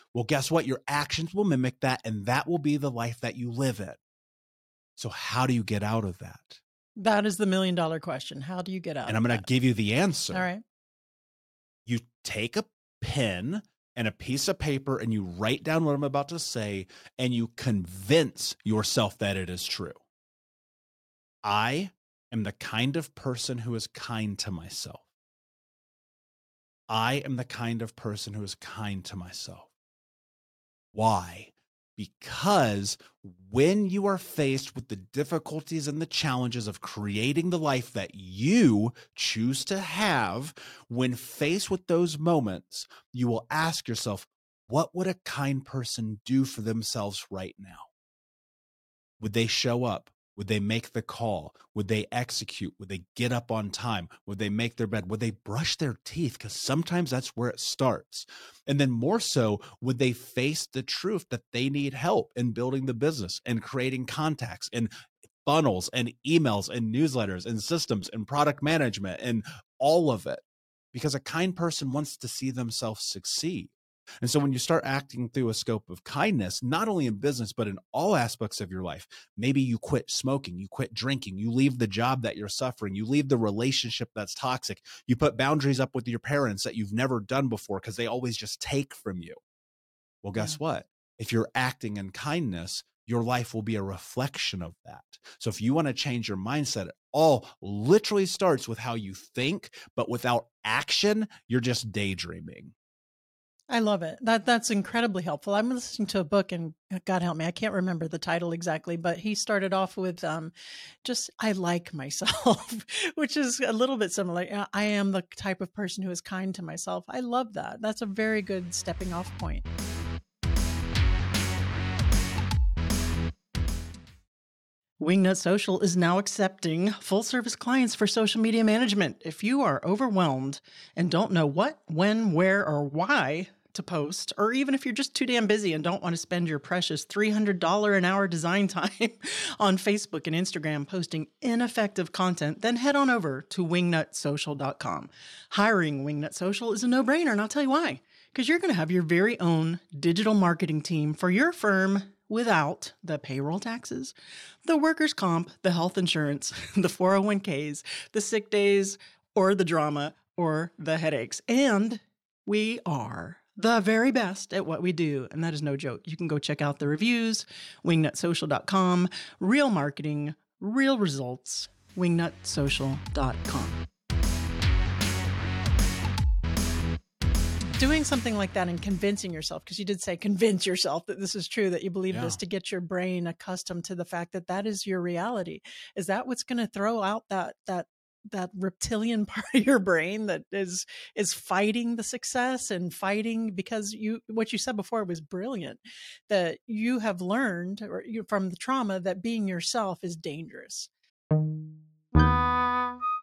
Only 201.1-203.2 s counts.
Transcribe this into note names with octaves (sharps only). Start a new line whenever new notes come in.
D#3
D#2 B3 G6
D#6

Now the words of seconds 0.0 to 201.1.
well, guess what? Your actions will mimic that and that will be the life that you live in. So, how do you get out of that? That is the million dollar question. How do you get out? And I'm going to give you the answer. All right. You take a pen and a piece of paper and you write down what I'm about to say and you convince yourself that it is true. I am the kind of person who is kind to myself. I am the kind of person who is kind to myself. Why? Because when you are faced with the difficulties and the challenges of creating the life that you choose to have, when faced with those moments, you will ask yourself, what would a kind person do for themselves right now? Would they show up? Would they make the call? Would they execute? Would they get up on time? Would they make their bed? Would they brush their teeth? Because sometimes that's where it starts. And then more so, would they face the truth that they need help in building the business and creating contacts and funnels and emails and newsletters and systems and product management and all of it? Because a kind person wants to see themselves succeed. And so when you start acting through a scope of kindness, not only in business, but in all aspects of your life, maybe you quit smoking, you quit drinking, you leave the job that you're suffering, you leave the relationship that's toxic, you put boundaries up with your parents that you've never done before because they always just take from you. Well, guess yeah. what? If you're acting in kindness, your life will be a reflection of that. So if you want to change your mindset, it all literally starts with how you think, but without action, you're just daydreaming. I love it. That that's incredibly helpful. I'm listening to a book and uh, God help me, I can't remember the title exactly, but he started off with um just I like myself, which is a little bit similar. I am the type of person who is kind to myself. I love that. That's a very good stepping off point. Wingnut Social is now accepting full service clients for social media management. If you are overwhelmed and don't know what, when, where, or why to post, or even if you're just too damn busy and don't want to spend your precious $300 an hour design time on Facebook and Instagram posting ineffective content, then head on over to wingnutsocial.com. Hiring Wingnut Social is a no brainer, and I'll tell you why. Because you're going to have your very own digital marketing team for your firm without the payroll taxes, the workers' comp, the health insurance, the 401ks, the sick days, or the drama, or the headaches. And we are the very best at what we do. And that is no joke. You can go check out the reviews, wingnutsocial.com, real marketing, real results, wingnutsocial.com. Doing something like that and convincing yourself, because you did say convince yourself that this is true, that you believe yeah. this to get your brain accustomed to the fact that that is your reality. Is that what's going to throw out that, that that reptilian part of your brain that is is fighting the success and fighting because you what you said before was brilliant that you have learned or you, from the trauma that being yourself is dangerous